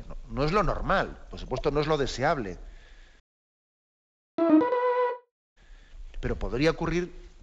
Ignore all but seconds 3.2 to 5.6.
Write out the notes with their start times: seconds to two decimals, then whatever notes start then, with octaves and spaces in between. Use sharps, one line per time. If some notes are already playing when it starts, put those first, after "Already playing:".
4.38 E4
4.50 D#4
4.61 B4
4.72 B4